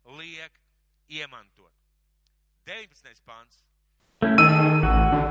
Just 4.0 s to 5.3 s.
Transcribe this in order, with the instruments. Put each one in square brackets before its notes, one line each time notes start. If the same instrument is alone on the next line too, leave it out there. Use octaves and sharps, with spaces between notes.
[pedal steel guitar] A3 C#4 E4
[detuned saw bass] D#3 [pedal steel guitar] G#4 A4 [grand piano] E6 D#7
[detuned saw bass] A1 [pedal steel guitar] F#4
[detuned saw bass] D3